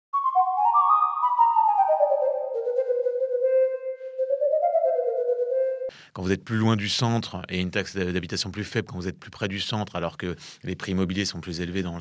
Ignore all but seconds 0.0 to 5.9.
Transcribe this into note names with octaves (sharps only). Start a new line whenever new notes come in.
C#6
C6
F#5
G#5
A#5
D6
C#6
D#6
B5
A#5
A5
G#5
G5
D#5
D5
C#5
C5
A#4
B4
C5
B4
B4
C5
B4
C5
C5
C#5
D5
D#5
F5
E5
C5
B4
A#4
B4
B4
B4
C5